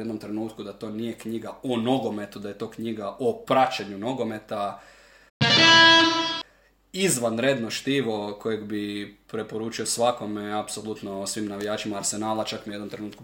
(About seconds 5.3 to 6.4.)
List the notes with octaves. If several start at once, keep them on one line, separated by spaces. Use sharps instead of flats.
A#3
D5
E4